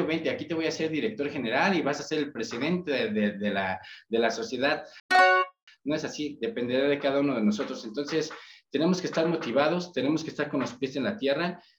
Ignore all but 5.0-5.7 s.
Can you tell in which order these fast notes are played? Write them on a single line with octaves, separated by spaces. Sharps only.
F#4 F#5 C#5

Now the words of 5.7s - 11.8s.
No es así, dependerá de cada uno de nosotros. Entonces, tenemos que estar motivados, tenemos que estar con los pies en la tierra,